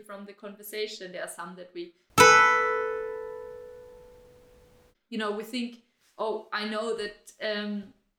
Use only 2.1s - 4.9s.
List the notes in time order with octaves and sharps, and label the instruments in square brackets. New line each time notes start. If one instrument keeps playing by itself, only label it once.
[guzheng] A4 B4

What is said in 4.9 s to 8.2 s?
you know we think oh i know that um